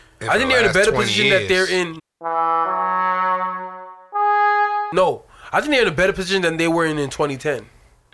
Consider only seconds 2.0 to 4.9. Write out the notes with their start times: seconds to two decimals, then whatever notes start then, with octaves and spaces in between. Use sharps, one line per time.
2.23 E3
2.66 F#3
4.15 G#4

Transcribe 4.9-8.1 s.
No, I think they're in a better position than they were in in 2010,